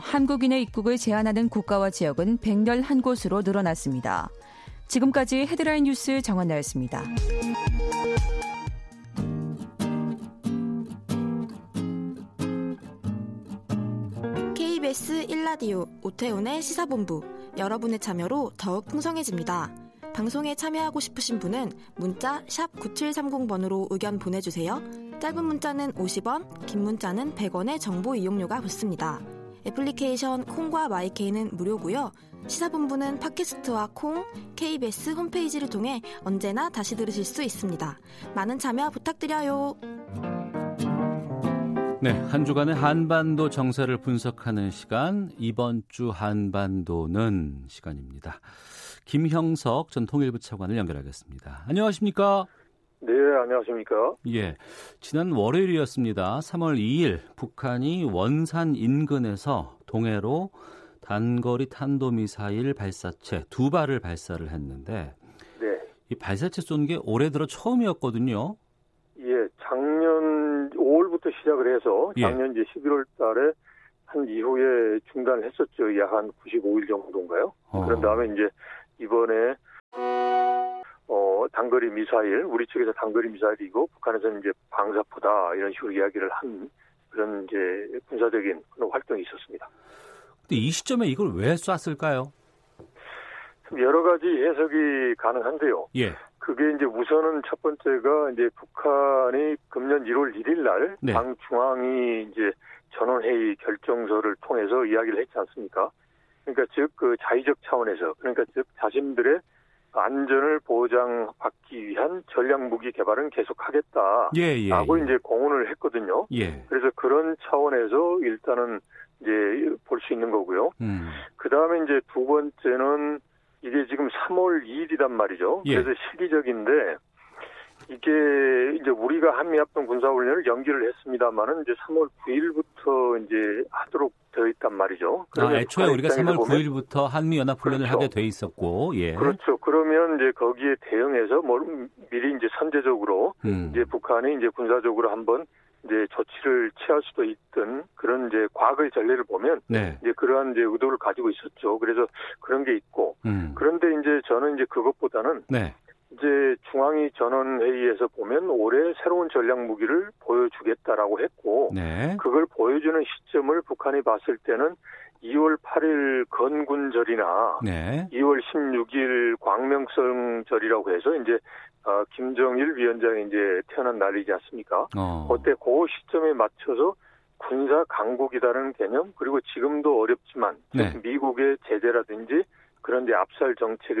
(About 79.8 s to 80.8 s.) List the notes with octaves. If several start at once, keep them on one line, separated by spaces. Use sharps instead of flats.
B3 F#4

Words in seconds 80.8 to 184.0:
어 단거리 미사일 우리 측에서 단거리 미사일이고 북한에서는 이제 방사포다 이런 식으로 이야기를 한 그런 이제 군사적인 그런 활동이 있었습니다. 근데 이 시점에 이걸 왜 쐈을까요? 여러 가지 해석이 가능한데요. 예. 그게 이제 우선은 첫 번째가 이제 북한이 금년 1월 1일 날 네. 당 중앙이 이제 전원회의 결정서를 통해서 이야기를 했지 않습니까? 그러니까 즉그 자의적 차원에서 그러니까 즉 자신들의 안전을 보장받기 위한 전략 무기 개발은 계속하겠다라고 예, 예, 예. 이제 공언을 했거든요. 예. 그래서 그런 차원에서 일단은 이제 볼수 있는 거고요. 음. 그 다음에 이제 두 번째는 이게 지금 3월 2일이란 말이죠. 예. 그래서 시기적인데 이게 이제 우리가 한미합동 군사훈련을 연기를 했습니다만은 이제 3월 9일부터 이제 하도록 되어 있단 말이죠. 아, 애초에 우리가 3월 9일부터 한미연합훈련을 그렇죠. 하게 돼 있었고, 예. 그렇죠. 그러면 이제 거기에 대응해서 뭐 미리 이제 선제적으로 음. 이제 북한이 이제 군사적으로 한번 이제 조치를 취할 수도 있던 그런 이제 과거의 전례를 보면 네. 이제 그러한 이제 의도를 가지고 있었죠. 그래서 그런 게 있고 음. 그런데 이제 저는 이제 그것보다는 네. 이제 중앙위 전원회의에서 보면 올해 새로운 전략 무기를 보여주겠다라고 했고 네. 그걸 보여주는 시점을 북한이 봤을 때는 2월 8일 건군절이나 네. 2월 16일 광명성절이라고 해서 이제 어, 김정일 위원장이 이제 태어난 날이지 않습니까? 어. 그때 그 시점에 맞춰서 군사 강국이라는 개념 그리고 지금도 어렵지만 네. 미국의 제재라든지 그런 데 압살 정책에